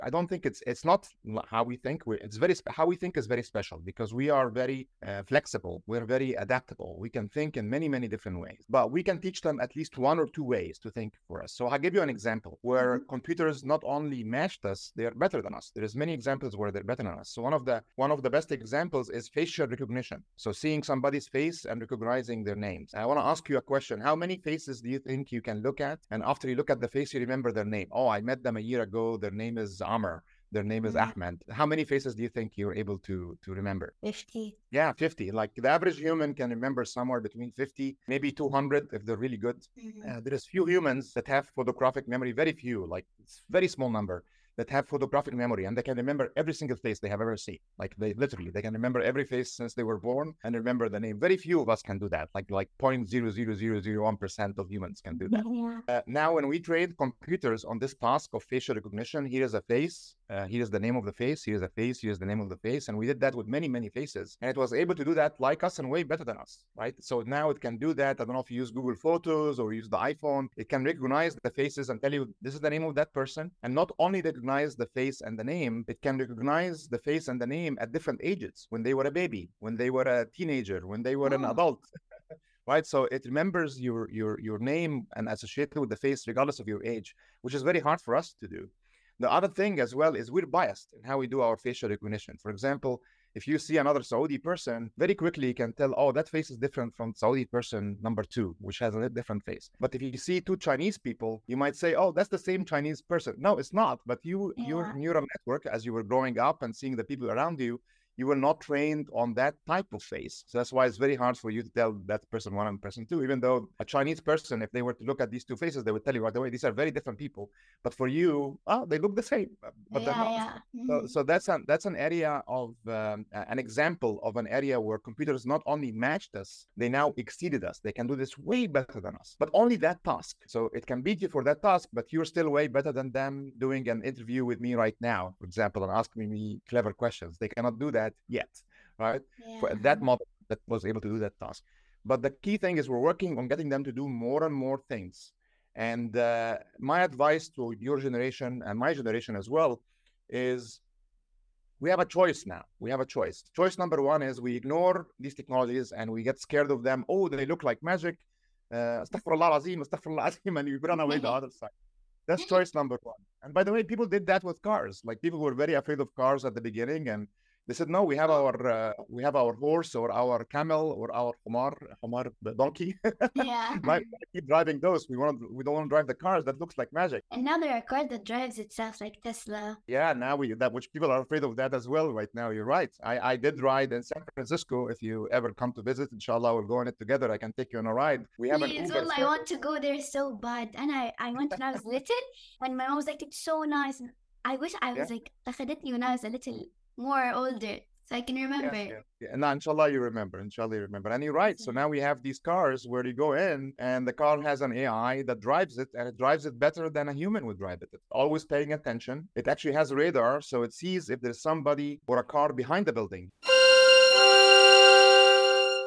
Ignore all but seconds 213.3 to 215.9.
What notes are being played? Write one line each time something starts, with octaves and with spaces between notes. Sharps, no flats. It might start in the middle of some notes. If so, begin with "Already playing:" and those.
C5 F6
G4 C5